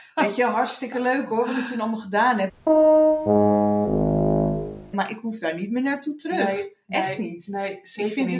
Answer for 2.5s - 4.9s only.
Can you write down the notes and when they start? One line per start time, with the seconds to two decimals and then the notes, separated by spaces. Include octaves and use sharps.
2.67 D#4
3.26 G#2
3.87 G#1